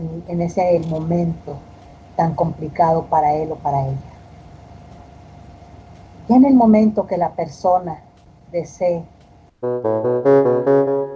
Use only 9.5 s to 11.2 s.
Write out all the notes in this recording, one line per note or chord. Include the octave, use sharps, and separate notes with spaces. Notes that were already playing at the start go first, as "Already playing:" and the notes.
B2
A2
B2
C#3
B2
C#3
C#3